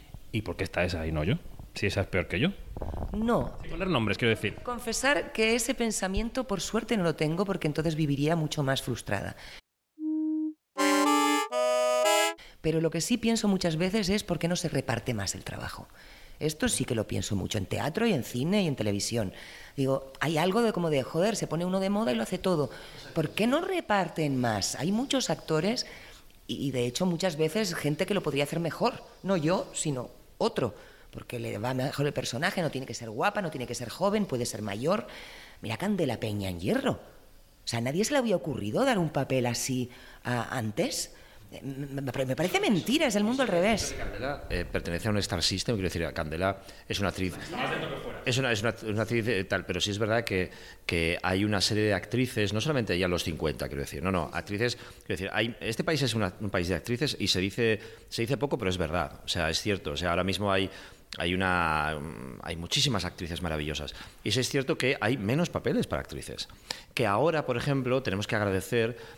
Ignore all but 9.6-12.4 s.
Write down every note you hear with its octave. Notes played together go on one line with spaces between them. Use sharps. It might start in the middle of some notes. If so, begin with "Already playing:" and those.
D#4
G3 C#4 D4 C6
G#4 A4 D6
B3 D#5
E4 G#4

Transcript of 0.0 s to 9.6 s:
¿y por qué está esa y no yo? Si esa es peor que yo. No. Sin poner nombres, quiero decir. Confesar que ese pensamiento, por suerte, no lo tengo porque entonces viviría mucho más frustrada.